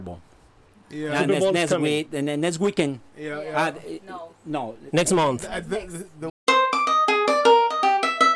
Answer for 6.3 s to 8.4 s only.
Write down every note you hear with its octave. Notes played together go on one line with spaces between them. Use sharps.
C5
D6
D#5
G#4
D5
A#4
D#5
G4
E5
E5